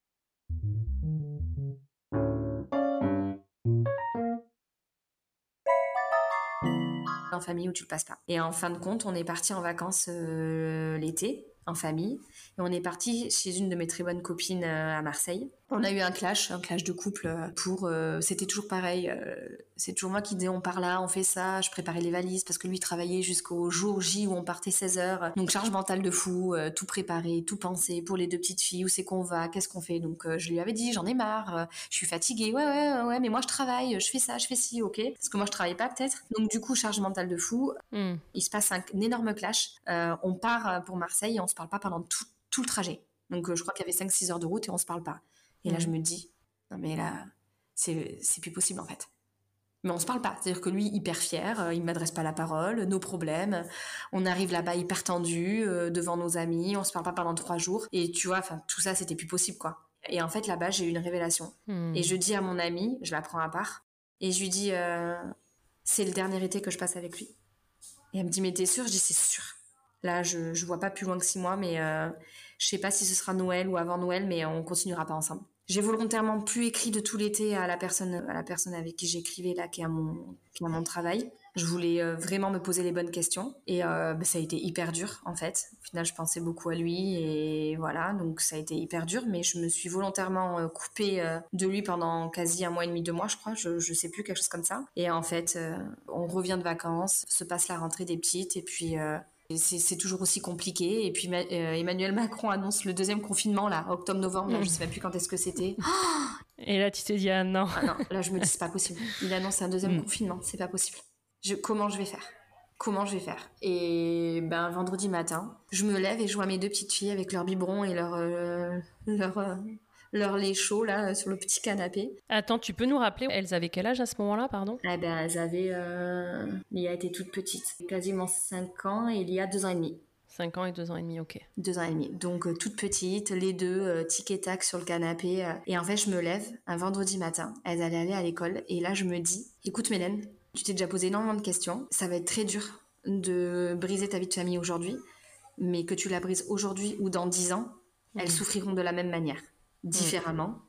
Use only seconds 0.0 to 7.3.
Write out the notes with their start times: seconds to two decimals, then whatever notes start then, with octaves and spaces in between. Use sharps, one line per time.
0.49 E2
0.63 G#2
0.74 A2
0.87 C2
1.03 D#3
1.20 D3
1.39 E2
1.57 C#3
2.12 D2 A2 C#4
2.72 C#4 D5 F5
3.01 G2
3.65 A#2
3.86 C#5
3.98 A#5
4.15 A#3
5.66 C#5 E5 F5 B5 B6 C#7
5.95 F#5 D6 A6
6.11 E5 G5 A#5 D#6 E6 A6
6.30 A#5 C#6 D6 A6 C7
6.62 D3 F3 B3 E4 B6 F#7
7.05 C6 C#6 D#6 F6 G#6